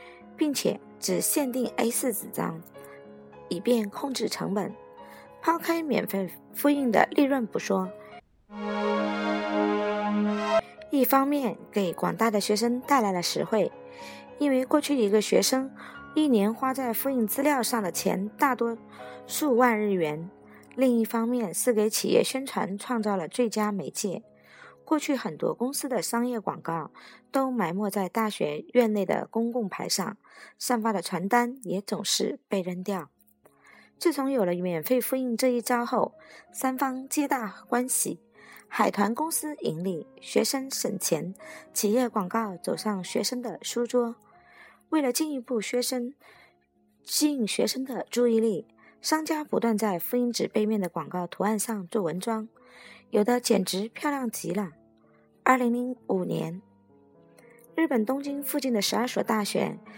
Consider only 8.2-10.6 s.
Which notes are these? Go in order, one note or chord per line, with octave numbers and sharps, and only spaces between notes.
G#3 A#4 C#5
D#4 F5
G#3
E5 A#5 C6 D#6 G6 A#6